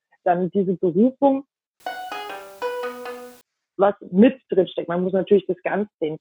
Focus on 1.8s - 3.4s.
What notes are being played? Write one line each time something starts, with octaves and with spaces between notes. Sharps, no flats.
F#5
G#4
G3
B4
B3
B3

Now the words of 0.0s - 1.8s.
dann diese Berufung,